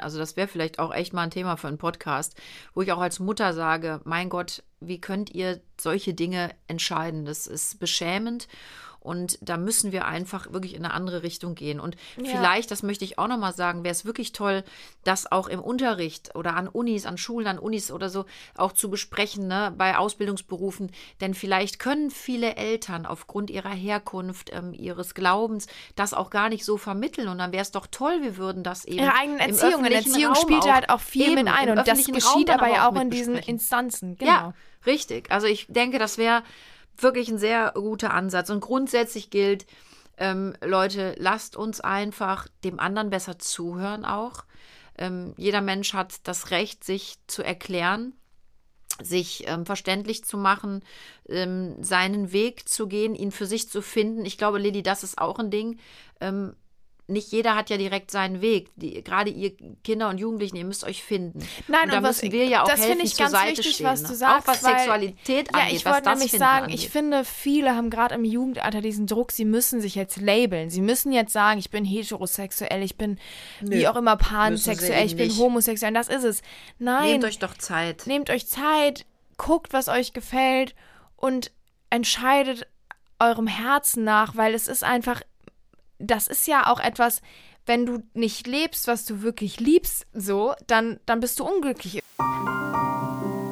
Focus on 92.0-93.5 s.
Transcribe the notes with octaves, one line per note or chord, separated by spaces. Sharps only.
C3 A#5 D6
G3
C6 F6
D4
A#5 D6
C3
C3
G3